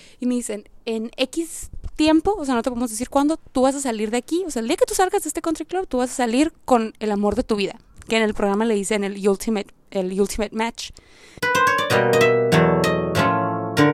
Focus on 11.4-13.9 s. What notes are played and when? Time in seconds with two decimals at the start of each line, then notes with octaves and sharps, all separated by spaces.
11.42 B4
11.55 C5
11.67 C#5
11.78 D5
11.90 B2 G3 A#3 D#5
12.13 D#5
12.21 E5
12.52 E2 B2 F#3 A3
12.84 D#5
13.15 A2 F3 A3 C#4 F4
13.77 D3 A#4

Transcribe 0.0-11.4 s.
y me dicen, en X tiempo, o sea, no te podemos decir cuándo, tú vas a salir de aquí. O sea, el día que tú salgas de este country club, tú vas a salir con el amor de tu vida. Que en el programa le dicen el ultimate, el ultimate match.